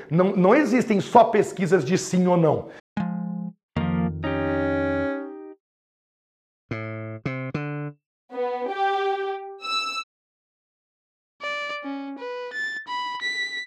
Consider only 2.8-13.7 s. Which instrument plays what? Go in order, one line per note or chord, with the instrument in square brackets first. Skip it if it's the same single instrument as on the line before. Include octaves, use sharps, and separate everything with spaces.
[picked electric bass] F3 G#3
[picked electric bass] F2 D#3 [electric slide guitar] F3 A#3
[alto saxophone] C#4 [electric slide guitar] D#4 G4
[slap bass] A2
C3
D3
[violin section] B3
G4
E6
[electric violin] D5
C#4
B4
A6
B5
B6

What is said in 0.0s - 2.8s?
Não, não existem só pesquisas de sim ou não.